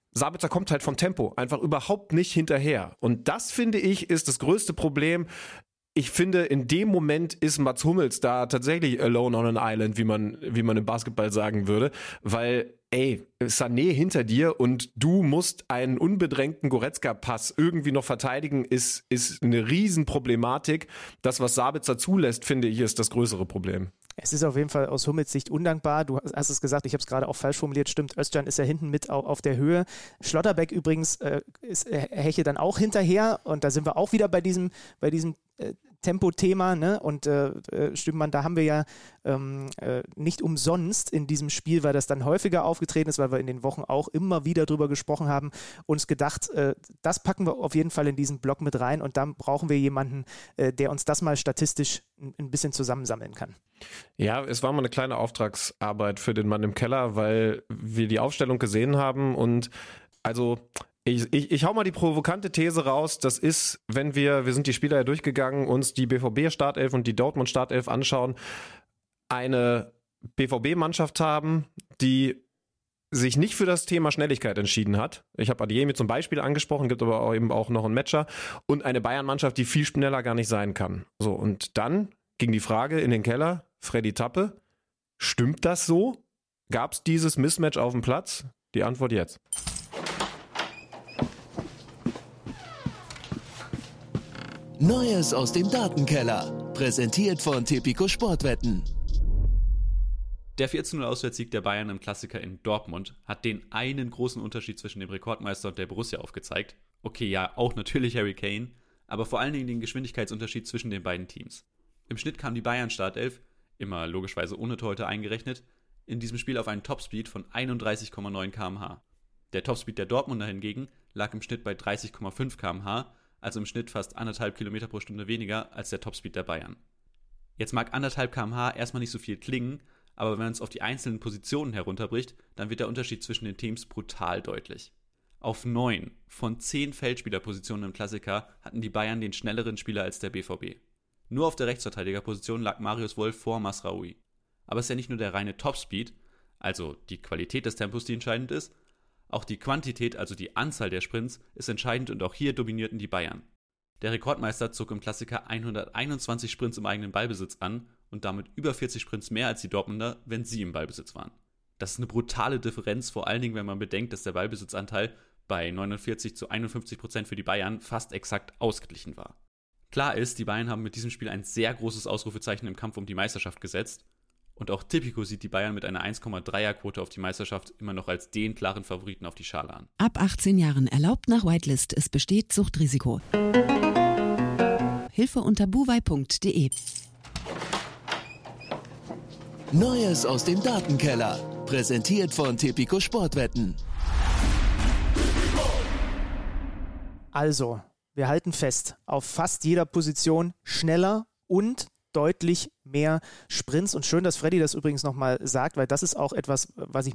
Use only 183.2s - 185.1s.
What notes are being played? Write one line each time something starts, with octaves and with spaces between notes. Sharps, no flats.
G#3
B2 B3
C#4
G#3
D#4
B2 F4
G#3
B2
F#3 A#3
B2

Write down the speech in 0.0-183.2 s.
Sabitzer kommt halt vom Tempo einfach überhaupt nicht hinterher. Und das finde ich ist das größte Problem. Ich finde, in dem Moment ist Mats Hummels da tatsächlich alone on an island, wie man, wie man im Basketball sagen würde, weil ey, Sané hinter dir und du musst einen unbedrängten Goretzka-Pass irgendwie noch verteidigen, ist, ist eine Riesenproblematik. Das, was Sabitzer zulässt, finde ich, ist das größere Problem. Es ist auf jeden Fall aus Hummels Sicht undankbar. Du hast es gesagt, ich habe es gerade auch falsch formuliert. Stimmt, Özcan ist ja hinten mit auf der Höhe. Schlotterbeck übrigens äh, ist, äh, Heche dann auch hinterher und da sind wir auch wieder bei diesem, bei diesem äh, Tempo-Thema, ne? Und äh, äh, Stümmann, da haben wir ja ähm, äh, nicht umsonst in diesem Spiel, weil das dann häufiger aufgetreten ist, weil wir in den Wochen auch immer wieder drüber gesprochen haben, uns gedacht, äh, das packen wir auf jeden Fall in diesen Block mit rein und dann brauchen wir jemanden, äh, der uns das mal statistisch ein, ein bisschen zusammensammeln kann. Ja, es war mal eine kleine Auftragsarbeit für den Mann im Keller, weil wir die Aufstellung gesehen haben und also ich, ich, ich hau mal die provokante These raus. Das ist, wenn wir, wir sind die Spieler ja durchgegangen, uns die BVB-Startelf und die Dortmund-Startelf anschauen, eine BVB-Mannschaft haben, die sich nicht für das Thema Schnelligkeit entschieden hat. Ich habe Adiemi zum Beispiel angesprochen, gibt aber auch eben auch noch einen Matcher und eine Bayern-Mannschaft, die viel schneller gar nicht sein kann. So, und dann ging die Frage in den Keller, Freddy Tappe, stimmt das so? Gab es dieses Mismatch auf dem Platz? Die Antwort jetzt. Neues aus dem Datenkeller. Präsentiert von Tipico Sportwetten. Der 14-0-Auswärtssieg der Bayern im Klassiker in Dortmund hat den einen großen Unterschied zwischen dem Rekordmeister und der Borussia aufgezeigt. Okay, ja, auch natürlich Harry Kane, aber vor allen Dingen den Geschwindigkeitsunterschied zwischen den beiden Teams. Im Schnitt kam die Bayern Startelf, immer logischerweise ohne Torhüter eingerechnet, in diesem Spiel auf einen Topspeed von 31,9 kmh. Der Topspeed der Dortmunder hingegen lag im Schnitt bei 30,5 kmh also im Schnitt fast anderthalb Kilometer pro Stunde weniger als der Topspeed der Bayern. Jetzt mag anderthalb kmh erstmal nicht so viel klingen, aber wenn man es auf die einzelnen Positionen herunterbricht, dann wird der Unterschied zwischen den Teams brutal deutlich. Auf neun von zehn Feldspielerpositionen im Klassiker hatten die Bayern den schnelleren Spieler als der BVB. Nur auf der Rechtsverteidigerposition lag Marius Wolf vor Masraoui. Aber es ist ja nicht nur der reine Topspeed, also die Qualität des Tempos, die entscheidend ist, auch die Quantität, also die Anzahl der Sprints, ist entscheidend und auch hier dominierten die Bayern. Der Rekordmeister zog im Klassiker 121 Sprints im eigenen Ballbesitz an und damit über 40 Sprints mehr als die Dortmunder, wenn sie im Ballbesitz waren. Das ist eine brutale Differenz, vor allen Dingen, wenn man bedenkt, dass der Ballbesitzanteil bei 49 zu 51 Prozent für die Bayern fast exakt ausgeglichen war. Klar ist, die Bayern haben mit diesem Spiel ein sehr großes Ausrufezeichen im Kampf um die Meisterschaft gesetzt und auch Tipico sieht die Bayern mit einer 1,3er Quote auf die Meisterschaft immer noch als den klaren Favoriten auf die Schale an. Ab 18 Jahren erlaubt nach Whitelist. Es besteht Suchtrisiko.